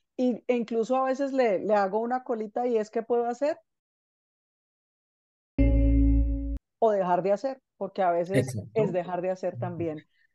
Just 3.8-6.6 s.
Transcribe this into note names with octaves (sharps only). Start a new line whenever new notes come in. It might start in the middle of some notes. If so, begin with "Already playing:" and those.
A1 C#4